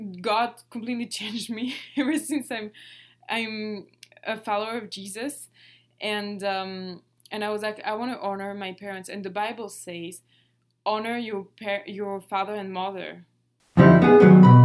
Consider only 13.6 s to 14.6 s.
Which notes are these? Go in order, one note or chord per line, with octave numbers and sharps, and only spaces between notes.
F2 D3 F3 G3 D#4 E4
B3 G#4
D#3 F#3 G3 B3
B2 B5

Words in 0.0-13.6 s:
God completely changed me ever since I'm, I'm a follower of Jesus, and um, and I was like, I want to honor my parents, and the Bible says, honor your par- your father and mother,